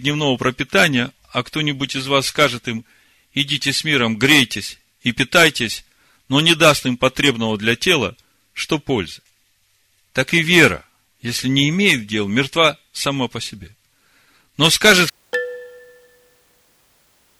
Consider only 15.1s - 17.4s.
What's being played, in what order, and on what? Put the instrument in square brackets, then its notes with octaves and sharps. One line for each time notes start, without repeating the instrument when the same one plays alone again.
[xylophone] B4 A6